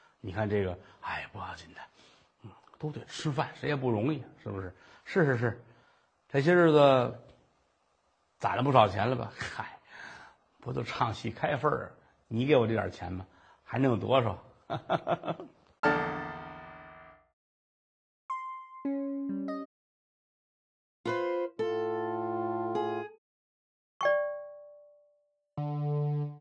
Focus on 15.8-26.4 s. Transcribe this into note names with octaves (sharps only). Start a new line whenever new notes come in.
A#1 E2 D3 D5 A5 F6
C6
C#4
G3
D#5
F4 B4 C5
A2 F4 A4
G#4
D5 G5 C#6
D3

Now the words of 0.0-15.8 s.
你看这个，哎，不要紧的。嗯都得吃饭，谁也不容易，是不是？是是是，这些日子攒了不少钱了吧？嗨，不都唱戏开份儿？你给我这点钱吗？还能有多少？